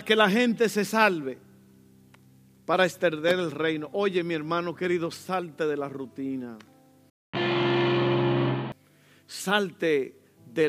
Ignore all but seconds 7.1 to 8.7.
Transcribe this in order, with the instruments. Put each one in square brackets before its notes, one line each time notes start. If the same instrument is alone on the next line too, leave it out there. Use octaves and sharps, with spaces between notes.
[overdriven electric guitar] C2 F4